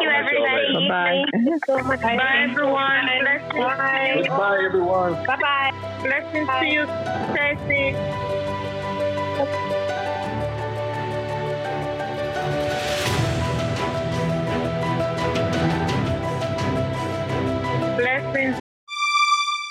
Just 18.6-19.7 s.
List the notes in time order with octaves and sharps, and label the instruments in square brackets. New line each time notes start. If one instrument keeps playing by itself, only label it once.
[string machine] D6